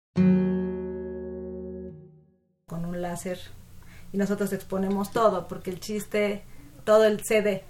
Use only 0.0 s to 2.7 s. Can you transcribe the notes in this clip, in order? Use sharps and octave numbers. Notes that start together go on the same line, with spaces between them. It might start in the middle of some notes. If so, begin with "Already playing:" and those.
D#2 F#3